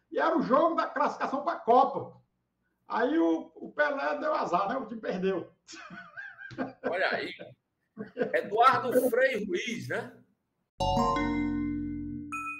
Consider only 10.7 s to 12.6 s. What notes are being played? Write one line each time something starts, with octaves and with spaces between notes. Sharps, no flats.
F#1 C#5 F#5 A5
F1 A#3 A#5 C6
D4
E6 D#7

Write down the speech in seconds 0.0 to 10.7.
E era o jogo da classificação para a Copa. Aí o, o, Pelé deu azar, né? O time perdeu. Olha aí. Eduardo Frei Ruiz, né?